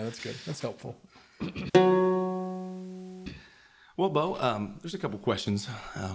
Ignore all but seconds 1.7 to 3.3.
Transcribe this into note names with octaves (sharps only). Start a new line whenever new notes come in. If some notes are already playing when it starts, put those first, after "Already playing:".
F#3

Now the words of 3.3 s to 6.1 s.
Well, Beau, um, there's a couple questions uh,